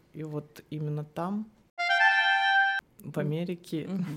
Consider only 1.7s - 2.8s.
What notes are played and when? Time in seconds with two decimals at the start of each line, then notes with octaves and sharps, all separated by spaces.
1.79 F5
1.89 G5
2.00 A5
2.10 G5